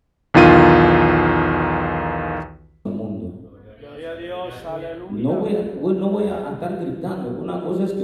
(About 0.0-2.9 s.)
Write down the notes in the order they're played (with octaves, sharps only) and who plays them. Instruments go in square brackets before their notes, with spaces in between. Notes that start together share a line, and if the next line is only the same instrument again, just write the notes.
[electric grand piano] B1 E2 D#3 F4 D#7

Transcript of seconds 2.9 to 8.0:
al mundo. Dios, no voy, a, no voy a estar gritando. Una cosa es que